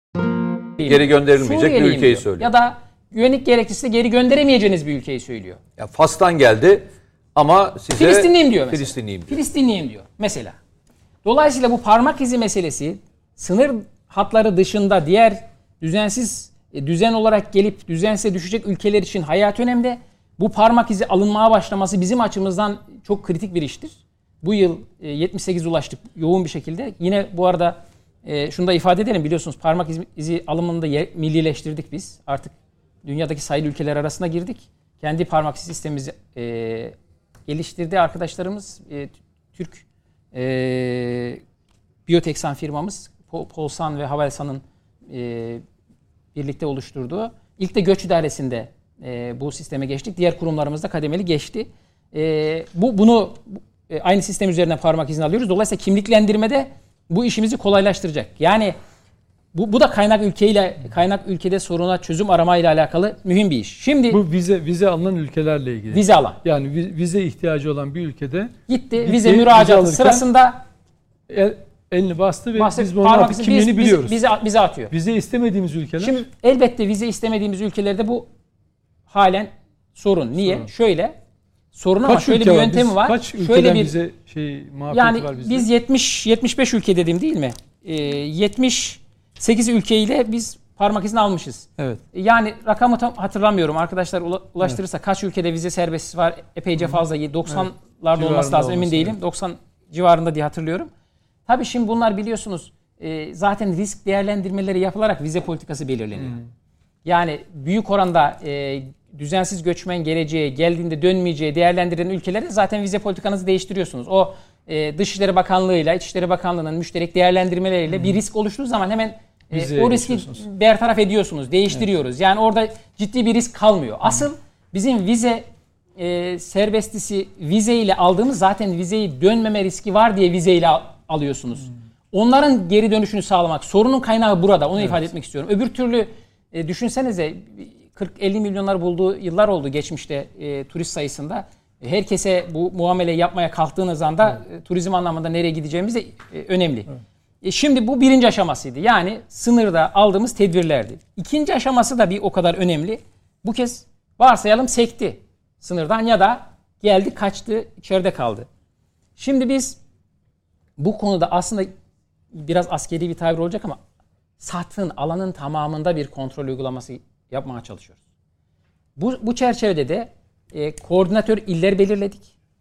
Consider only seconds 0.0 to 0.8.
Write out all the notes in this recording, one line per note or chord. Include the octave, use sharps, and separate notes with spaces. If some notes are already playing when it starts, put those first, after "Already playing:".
F3 A#3 A#4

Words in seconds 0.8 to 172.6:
Geri- geri gönderilmeyecek bir ülkeyi diyor. söylüyor. Ya da güvenlik gerekçesi geri gönderemeyeceğiniz bir ülkeyi söylüyor. Ya Fas'tan geldi ama size Filistinliyim diyor mesela. Filistinliyim diyor. Filistinliyim diyor mesela. Dolayısıyla bu parmak izi meselesi sınır hatları dışında diğer düzensiz e, düzen olarak gelip düzensize düşecek ülkeler için hayat önemli. Bu parmak izi alınmaya başlaması bizim açımızdan çok kritik bir iştir. Bu yıl e, 78 ulaştık yoğun bir şekilde. Yine bu arada e, şunu da ifade edelim biliyorsunuz parmak izi, alımını da millileştirdik biz. Artık dünyadaki sayılı ülkeler arasına girdik. Kendi parmak izi sistemimizi e, geliştirdi arkadaşlarımız. E, Türk e, Biyoteksan firmamız Polsan ve Havelsan'ın e, birlikte oluşturduğu. İlk de göç idaresinde e, bu sisteme geçtik. Diğer kurumlarımızda kademeli geçti. E, bu bunu bu- e, aynı sistem üzerinden parmak izini alıyoruz. Dolayısıyla kimliklendirmede bu işimizi kolaylaştıracak. Yani bu, bu da kaynak ülkeyle kaynak ülkede soruna çözüm aramayla alakalı mühim bir iş. Şimdi Bu vize vize alınan ülkelerle ilgili. vize alan Yani vi- vize ihtiyacı olan bir ülkede gitti, Gitti, vize müracaatı sırasında el, elini bastı ve bahset- biz bunun kimliğini biz- biliyoruz. Bize, bize atıyor. vize istemediğimiz ülkeler Şimdi elbette vize istemediğimiz ülkelerde bu halen sorun. Niye? Sorun. Şöyle sorun ama kaç şöyle ülke bir yöntemi Biz var. Kaç şöyle bir vize şey yani var bizde? biz 70 75 ülke dedim değil mi? Ee, 78 ülkeyle biz parmak izini almışız. evet. Yani rakamı tam hatırlamıyorum. Arkadaşlar ula- ulaştırırsa kaç ülkede vize serbestisi var? Epeyce fazla. 90'larda olması Civarında lazım emin olması, değilim. evet. 90 civarında diye hatırlıyorum. Tabii şimdi bunlar biliyorsunuz e, zaten risk değerlendirmeleri yapılarak vize politikası belirleniyor. Yani büyük oranda e, düzensiz göçmen geleceği, geldiğinde dönmeyeceği değerlendiren ülkelere zaten vize politikanızı değiştiriyorsunuz. O e, Dışişleri Bakanlığı'yla, İçişleri Bakanlığı'nın müşterek değerlendirmeleriyle bir risk oluştuğu zaman hemen e, o riski bertaraf ediyorsunuz, değiştiriyoruz. Yani orada ciddi bir risk kalmıyor. Asıl bizim vize e, serbestisi vize ile aldığımız zaten vizeyi dönmeme riski var diye vize alıyorsunuz. Onların geri dönüşünü sağlamak. Sorunun kaynağı burada. Onu ifade etmek istiyorum. Öbür türlü e, düşünsenize 40-50 milyonlar bulduğu yıllar oldu geçmişte e, turist sayısında. Herkese bu muamele yapmaya kalktığınız anda e, turizm anlamında nereye gideceğimiz de e, önemli. E, şimdi bu birinci aşamasıydı. Yani sınırda aldığımız tedbirlerdi. İkinci aşaması da bir o kadar önemli. Bu kez varsayalım sekti sınırdan ya da geldi kaçtı içeride kaldı. Şimdi biz bu konuda aslında biraz askeri bir tabir olacak ama satın alanın tamamında bir kontrol uygulaması yapmaya çalışıyoruz. Bu, bu çerçevede de e, koordinatör iller belirledik.